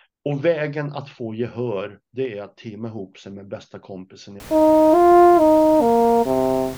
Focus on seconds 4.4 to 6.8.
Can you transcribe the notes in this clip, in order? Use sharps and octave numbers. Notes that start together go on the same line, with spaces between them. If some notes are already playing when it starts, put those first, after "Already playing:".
D#4
F4
D#4
A#3
C3